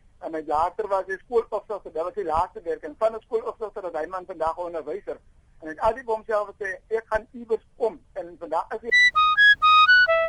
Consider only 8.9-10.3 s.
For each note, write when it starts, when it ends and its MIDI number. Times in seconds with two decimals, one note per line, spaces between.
8.92 9.08 95
9.15 9.36 87
9.37 9.52 92
9.62 9.87 87
9.87 10.07 90
10.08 10.25 76